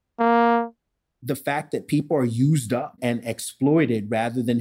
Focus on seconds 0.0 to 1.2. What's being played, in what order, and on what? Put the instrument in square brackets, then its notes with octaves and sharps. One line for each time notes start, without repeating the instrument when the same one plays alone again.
[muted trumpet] A#3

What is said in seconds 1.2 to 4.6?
the fact that people are used up and exploited rather than